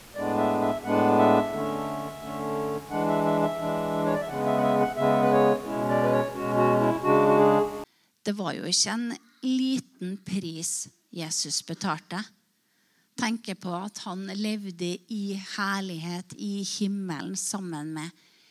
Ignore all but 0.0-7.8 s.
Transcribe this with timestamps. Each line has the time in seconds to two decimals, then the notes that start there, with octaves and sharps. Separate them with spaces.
0.15 A2 G#3 B3 D4 D5
0.38 E5
0.61 E5
0.84 A2 G#3 B3 D4 F#5
1.19 E5
1.53 D3 A3 C#4
2.22 D3 A3 C#4
2.91 E3 G#3 D4 F#5
3.08 E5
3.25 E5
3.42 E5
3.59 E3 G#3 D4
4.06 C#5
4.14 D5
4.21 E5
4.28 C#3 G#3 B3 F#5
4.46 E5
4.57 F#5
4.63 E5
4.80 F#5
4.97 C#3 G#3 B3 E5
5.22 B4
5.31 C#5
5.66 B2 G#3 C#4 E4
5.89 D5
6.03 B4
6.12 C#5
6.35 B2 G#3 C#4 F#4
6.57 F#4
6.80 E4
7.03 C#3 G#3 D4 F#4
7.28 F#4
7.38 G#4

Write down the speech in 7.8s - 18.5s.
Det var jo ikke en liten pris Jesus betalte tenker på at han levde i herlighet i himmelen sammen med